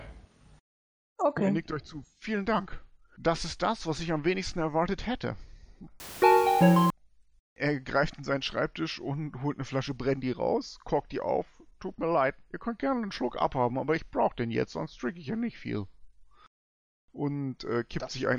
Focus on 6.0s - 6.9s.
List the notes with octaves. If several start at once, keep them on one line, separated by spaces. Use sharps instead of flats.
F#4 A#4 G#5 A5
G5
F3 E4 C#5
C6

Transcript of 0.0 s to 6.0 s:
Er Okay. nickt euch zu. Vielen Dank. Das ist das, was ich am wenigsten erwartet hätte.